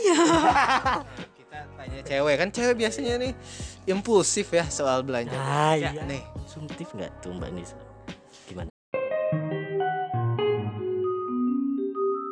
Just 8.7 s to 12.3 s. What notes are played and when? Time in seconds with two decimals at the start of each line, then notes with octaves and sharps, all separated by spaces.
8.94 C5
9.11 D#5
9.32 D#3
9.51 G4
9.80 F#5
10.14 A#2
10.39 G#4
10.57 G#2
10.78 F#4
11.04 D#6
11.28 B3
11.47 C#4
11.78 G4
11.95 D#6
12.14 E6